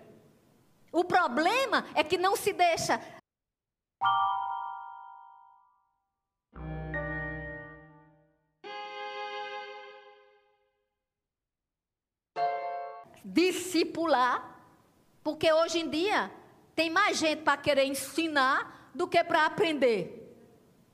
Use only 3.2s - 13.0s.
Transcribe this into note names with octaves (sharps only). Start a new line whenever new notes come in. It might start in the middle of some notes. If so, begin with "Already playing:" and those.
G5 A#5 B5 D6 F6 G7
B1 D#3
D4 A#6
G#4 C5
A4 C5 C#5 F5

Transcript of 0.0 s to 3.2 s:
O problema é que não se deixa